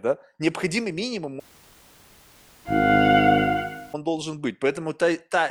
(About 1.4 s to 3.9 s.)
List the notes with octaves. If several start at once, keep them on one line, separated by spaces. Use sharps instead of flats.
G#1 F5 F#5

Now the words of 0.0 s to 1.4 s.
да, необходимый минимум